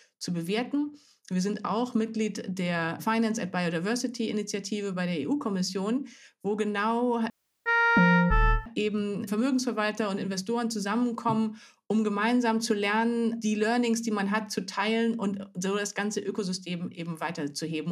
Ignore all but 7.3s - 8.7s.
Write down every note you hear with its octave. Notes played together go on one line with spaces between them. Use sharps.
A#4
F3
D#1 A4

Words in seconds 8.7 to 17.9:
eben Vermögensverwalter und Investoren zusammenkommen, um gemeinsam zu lernen, die Learnings, die man hat, zu teilen und so das ganze Ökosystem eben weiterzuheben.